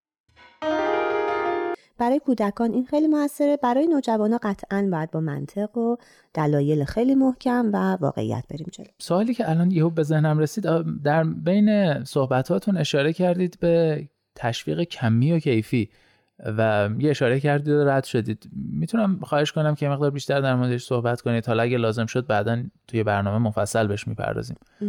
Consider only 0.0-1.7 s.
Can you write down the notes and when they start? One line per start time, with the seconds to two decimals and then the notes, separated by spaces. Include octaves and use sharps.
0.62 D#4
0.71 F4
0.78 G4
0.85 G#4
0.93 A#4
1.10 G#4
1.28 F4
1.39 G4
1.46 F4